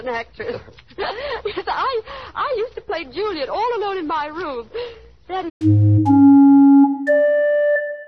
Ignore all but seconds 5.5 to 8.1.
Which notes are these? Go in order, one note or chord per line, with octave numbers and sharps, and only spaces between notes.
G#2
C#4
D5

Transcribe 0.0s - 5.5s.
an actress. yes, I, I used to play Juliet all alone in my room. Daddy